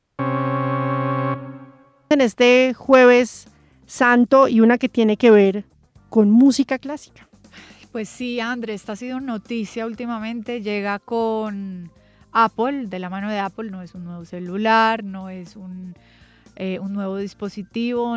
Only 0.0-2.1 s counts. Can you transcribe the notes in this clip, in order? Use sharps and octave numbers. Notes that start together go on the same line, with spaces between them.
C3 C#4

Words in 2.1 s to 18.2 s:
en este jueves santo y una que tiene que ver con música clásica. Pues sí, André, esta ha sido noticia últimamente. Llega con Apple, de la mano de Apple, no es un nuevo celular, no es un, eh, un nuevo dispositivo,